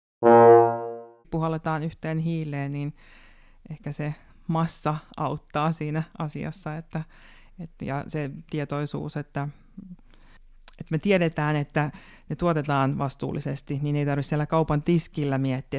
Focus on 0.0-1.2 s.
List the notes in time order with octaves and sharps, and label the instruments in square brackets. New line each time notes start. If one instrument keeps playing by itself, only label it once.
[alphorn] A#2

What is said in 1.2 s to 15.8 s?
puhalletaan yhteen hiileen, niin ehkä se massa auttaa siinä asiassa. Että, et, ja se tietoisuus, että, että me tiedetään, että ne tuotetaan vastuullisesti, niin ei tarvitse siellä kaupan tiskillä miettiä,